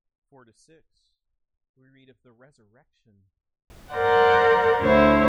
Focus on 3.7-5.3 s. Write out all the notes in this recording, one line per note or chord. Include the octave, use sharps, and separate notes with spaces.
A#4 C5 D5 F#5
D2 D3 E4 C5 C#5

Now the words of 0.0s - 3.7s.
4 to 6, we read of the resurrection